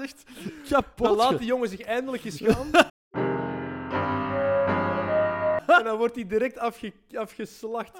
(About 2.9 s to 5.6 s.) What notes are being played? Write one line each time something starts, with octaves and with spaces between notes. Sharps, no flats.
F1 F2 C3 D#3 G#3 G4
G#1 G2 G3 C4
C#5
G#1 G2 F3 G#3
C#5
D#5